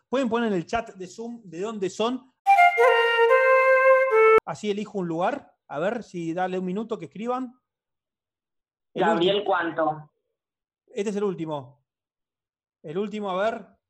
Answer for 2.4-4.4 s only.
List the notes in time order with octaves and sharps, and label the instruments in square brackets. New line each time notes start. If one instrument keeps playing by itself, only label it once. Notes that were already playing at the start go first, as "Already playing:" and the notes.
[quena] G5
F5
A#4
C5
A#4
C5
A4